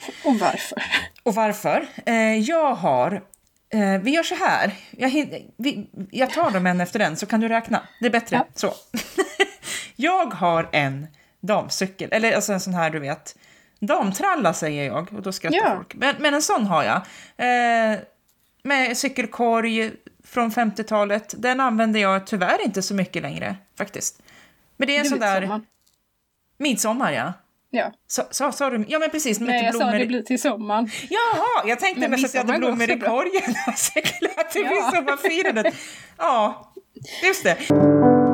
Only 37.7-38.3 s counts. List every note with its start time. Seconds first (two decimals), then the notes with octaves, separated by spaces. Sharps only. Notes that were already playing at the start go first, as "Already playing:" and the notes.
Already playing: G#2 D3 G3
37.80 D3
38.02 B3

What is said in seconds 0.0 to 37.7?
Och varför? Och varför? Eh, jag har... Eh, vi gör så här. Jag, vi, jag tar dem en efter en så kan du räkna. Det är bättre Ja. så. jag har en damcykel, eller alltså en sån här du vet. Damtralla säger jag och då skrattar Ja. folk. Men, men en sån har jag. Eh, med cykelkorg från 50-talet. Den använder jag tyvärr inte så mycket längre faktiskt. Men det är en sån där... sommar. Midsommar ja. Ja. Sa, sa, sa du? Ja men precis. med Nej, jag sa blommor det blir till sommaren. Jaha, jag tänkte Men mest att jag hade blommor i korgen till Ja. midsommarfirandet. Ja, just det.